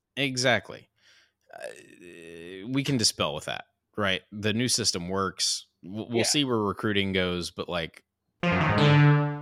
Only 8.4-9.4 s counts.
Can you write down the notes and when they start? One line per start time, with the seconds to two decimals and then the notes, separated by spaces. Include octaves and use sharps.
8.43 F3
8.52 F#2
8.60 D#3
8.69 G#2
8.77 D3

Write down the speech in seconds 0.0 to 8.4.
Exactly. Uh, we can dispel with that, right? The new system works. We'll, we'll see where recruiting goes, but like